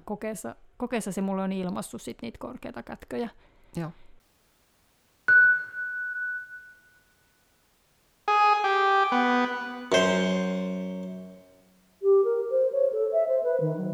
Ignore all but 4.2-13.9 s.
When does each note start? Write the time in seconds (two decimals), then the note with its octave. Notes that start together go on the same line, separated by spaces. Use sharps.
5.28 F#6
8.28 G#4
8.64 G4
9.12 B3
9.92 F#2 C5
12.02 G4
12.24 A#4
12.51 C5
12.72 C#5
12.92 A4
13.12 E5
13.28 C5
13.43 B4
13.60 D#3
13.77 F#3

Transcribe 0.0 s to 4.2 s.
kokeessa, kokeessa se mulle on ilmassut sit niitä korkeita kätköjä. Joo.